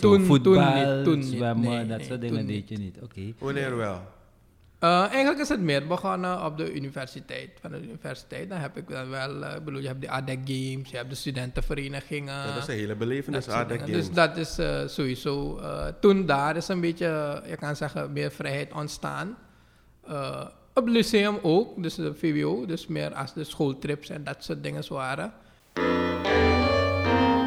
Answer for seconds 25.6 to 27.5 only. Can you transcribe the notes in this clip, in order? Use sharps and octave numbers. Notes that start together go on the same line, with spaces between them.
F2 D4 B4
E2 B2 D3 G3 D5
F#2 C#4
E2 A#3 C4